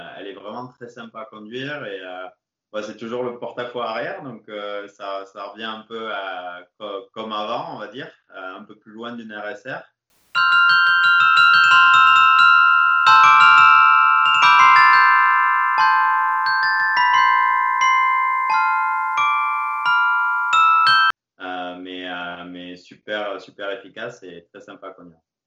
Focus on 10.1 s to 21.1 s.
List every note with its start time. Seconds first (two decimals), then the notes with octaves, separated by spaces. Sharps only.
10.35 C6 E6 F6 G6 F7
10.52 F6 F7
10.69 G6 G7
10.87 G6 G7
11.03 F6 F7
11.20 E6 E7
11.37 F6 F7
11.54 G6 G7
11.64 E7
11.71 C6 F6 G6 F7
11.94 E6 E7
12.07 F7
12.16 E6 E7
12.39 F6 F7
13.07 A5 C6 E6 G6 E7
13.24 D6 D7
13.40 F6 F7
13.58 E6 E7
14.26 F7
14.34 E7
14.42 B5 D6 E6 G6 D7
14.59 C6 C7
14.76 A6
14.93 G6
15.78 A5 C6 G6
16.46 G6
16.63 A6
16.80 A6
16.97 B5 B6
17.14 C6 G6 C7
17.81 C6 C7
18.50 A5 C6 F6
19.17 D6 D7
19.86 B5 F6
20.53 E6 E7
20.87 G6 G7